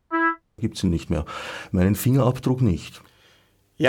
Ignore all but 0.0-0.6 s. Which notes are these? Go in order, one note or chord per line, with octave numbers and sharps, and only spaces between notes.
E4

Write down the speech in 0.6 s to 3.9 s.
gibt es ihn nicht mehr. Meinen Fingerabdruck nicht. Ja,